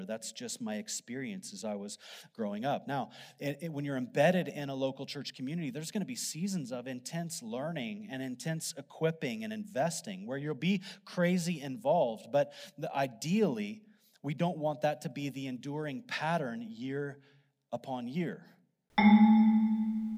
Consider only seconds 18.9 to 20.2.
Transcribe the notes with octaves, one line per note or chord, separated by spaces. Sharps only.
G#3 A3